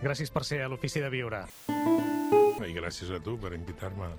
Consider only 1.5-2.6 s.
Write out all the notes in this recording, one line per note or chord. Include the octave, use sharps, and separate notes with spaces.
D4
E4
D4
G#4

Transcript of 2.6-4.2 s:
I gràcies a tu per invitar-me.